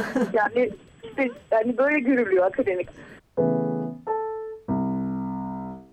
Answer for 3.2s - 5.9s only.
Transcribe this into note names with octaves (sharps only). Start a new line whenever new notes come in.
C#3 E3 A3 B3
A4 A5
C2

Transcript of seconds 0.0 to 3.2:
yani işte yani böyle görülüyor akademik.